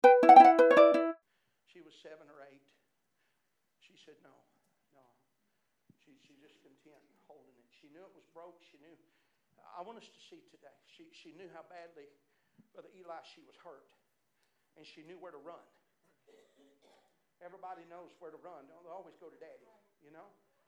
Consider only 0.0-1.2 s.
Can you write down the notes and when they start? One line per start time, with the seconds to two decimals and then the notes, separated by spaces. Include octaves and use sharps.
0.04 B4 G5
0.23 E4
0.29 F#5
0.36 G5
0.40 E4 F#5
0.59 B4
0.71 C#5
0.77 E4 D5
0.94 E4